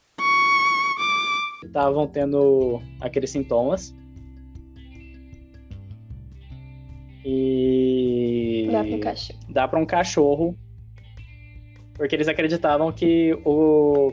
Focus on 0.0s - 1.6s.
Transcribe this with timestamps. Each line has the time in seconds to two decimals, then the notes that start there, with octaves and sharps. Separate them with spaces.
0.21 C#6
0.99 D6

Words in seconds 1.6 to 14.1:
estavam tendo aqueles sintomas. E. Dá para um cachorro. Dá para um cachorro. Porque eles acreditavam que o